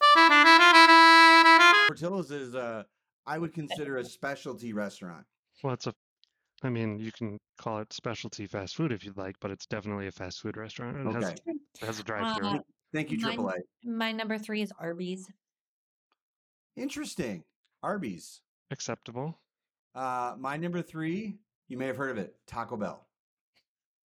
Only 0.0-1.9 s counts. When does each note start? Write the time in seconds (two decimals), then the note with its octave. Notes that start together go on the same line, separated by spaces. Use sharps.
0.02 D5
0.16 E4
0.30 D4
0.44 E4
0.59 F4
0.73 E4
0.88 E4
1.44 E4
1.59 F4
1.73 G#4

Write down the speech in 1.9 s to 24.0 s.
Portillo's is a, I would consider a specialty restaurant. Well, it's a, I mean, you can call it specialty fast food if you'd like, but it's definitely a fast food restaurant. It, has, Okay. it has a drive-through. Uh, Thank you, Mine- AAA. my number three is Arby's. Interesting. Arby's. Acceptable. Uh, my number three, you may have heard of it, Taco Bell.